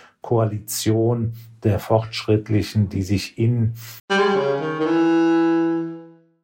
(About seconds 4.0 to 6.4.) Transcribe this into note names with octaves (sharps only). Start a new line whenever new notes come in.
G3
G#3
G3
C#3
D#3
D#3
E3